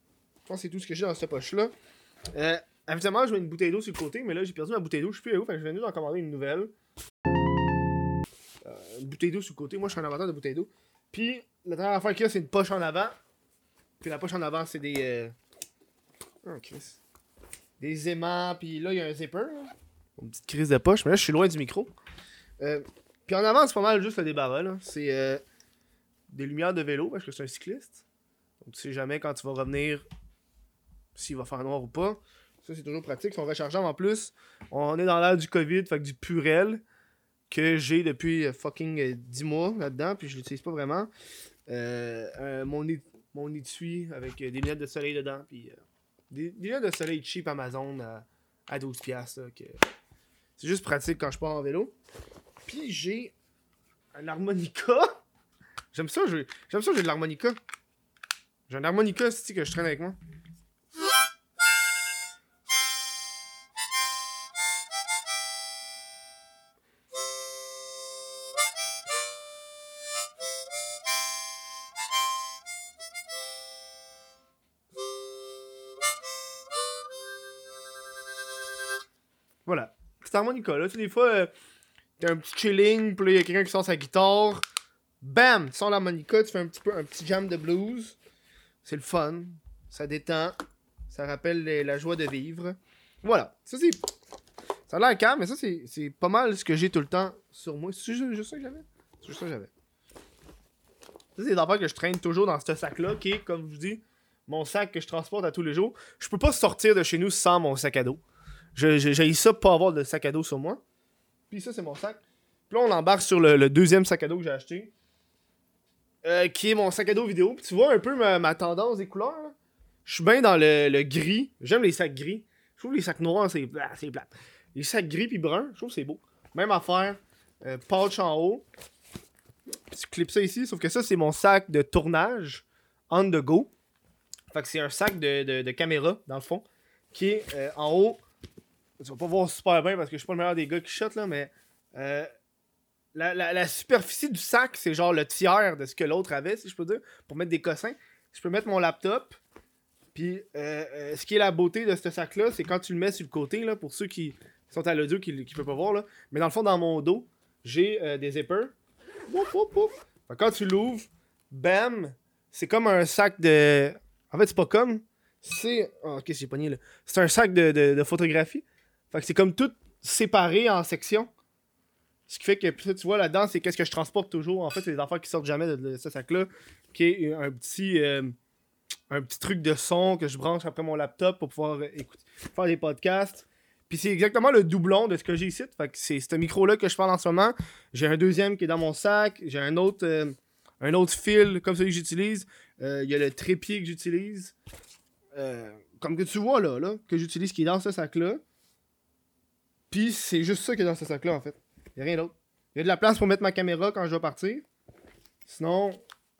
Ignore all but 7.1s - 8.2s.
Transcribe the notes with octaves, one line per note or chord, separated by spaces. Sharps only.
E2 C#3 F3 A5
A#5
B5
A#5
A5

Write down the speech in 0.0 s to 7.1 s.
Je pense que c'est tout ce que j'ai dans cette poche-là. Euh, évidemment, je mets une bouteille d'eau sur le côté, mais là, j'ai perdu ma bouteille d'eau. Je suis plus à où, fait je viens d'en commander une nouvelle.